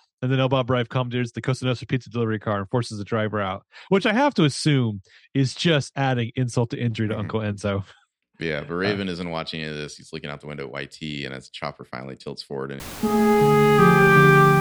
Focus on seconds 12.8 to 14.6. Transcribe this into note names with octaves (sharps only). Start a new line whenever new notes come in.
A3 G#4
D3
F3 G4
D3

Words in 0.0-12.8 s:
And then L. Bob Rife commandeers the Cosa Nostra pizza delivery car and forces the driver out, which I have to assume is just adding insult to injury to Mhm. Uncle Enzo. Yeah, but Raven isn't watching any of this. He's looking out the window at YT, and as the chopper finally tilts forward and